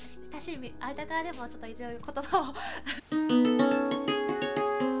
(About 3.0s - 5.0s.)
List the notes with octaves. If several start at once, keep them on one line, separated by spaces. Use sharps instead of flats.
D#4
B3
A4
C#4
A5
C#6
G#4
F#4
C#5
G#4
C4